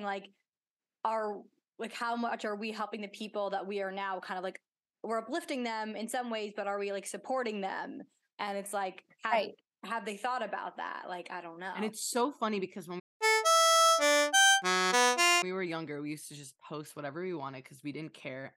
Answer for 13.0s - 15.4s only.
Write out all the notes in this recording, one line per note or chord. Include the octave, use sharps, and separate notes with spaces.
A4
E5
D4
G5
F#3
B3
F4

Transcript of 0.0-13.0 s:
Like are like how much are we helping the people that we are now kind of like we're uplifting them in some ways but are we like supporting them and it's like have, Right. have they thought about that like i don't know And it's so funny because when